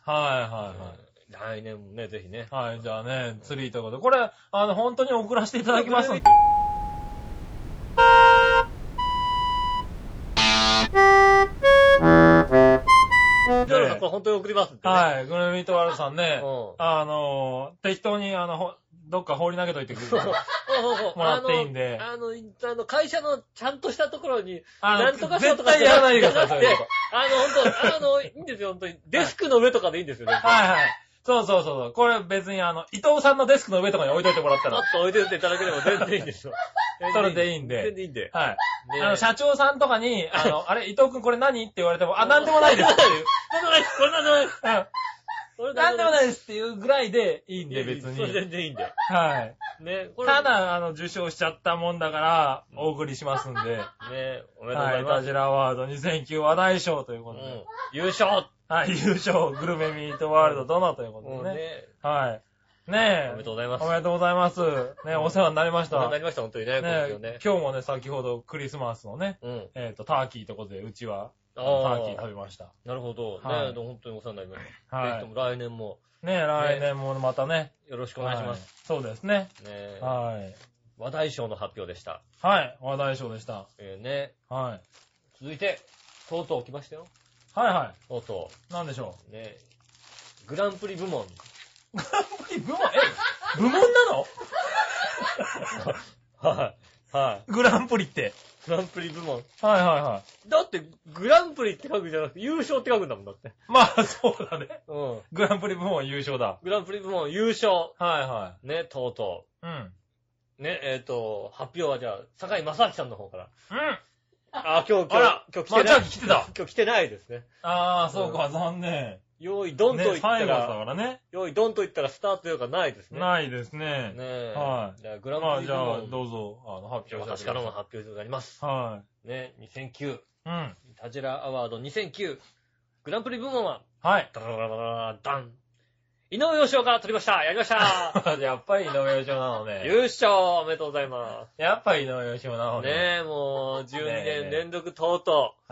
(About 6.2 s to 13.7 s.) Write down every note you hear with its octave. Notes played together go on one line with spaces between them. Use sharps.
G#5
A#4 C5 A#5 C6
B5
A2
G4
C#5
E2
C3
C6
B5
B3